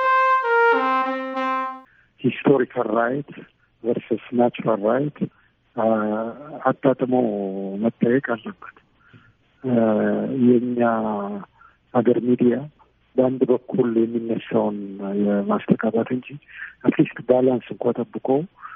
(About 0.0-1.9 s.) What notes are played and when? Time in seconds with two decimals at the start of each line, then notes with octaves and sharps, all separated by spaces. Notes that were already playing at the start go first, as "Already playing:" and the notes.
Already playing: C5
0.43 A#4
0.74 C4
1.04 C4
1.36 C4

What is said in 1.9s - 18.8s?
historical right versus natural right አጣጥሞ መጠየቅ አለበት። የእኛ ሀገር ሚዲያ በአንድ በኩል የሚነሳውን የማስተጋባት እንጂ at least balance እንኳ ጠብቆ